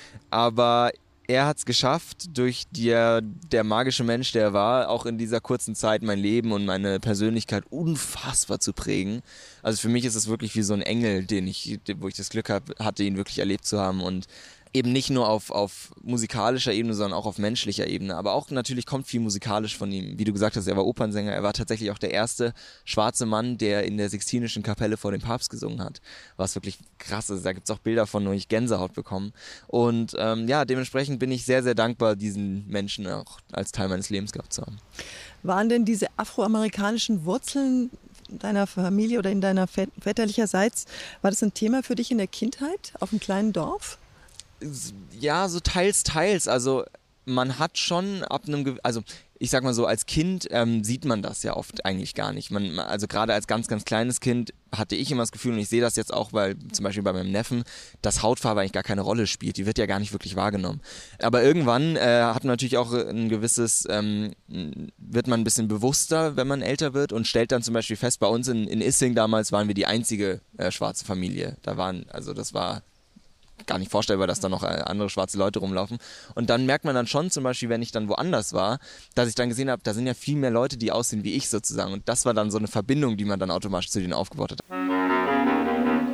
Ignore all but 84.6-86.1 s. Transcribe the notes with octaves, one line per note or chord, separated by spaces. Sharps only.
F#3 C#4
F#2
F#2 B3
C#3
D#2
D#2
D#2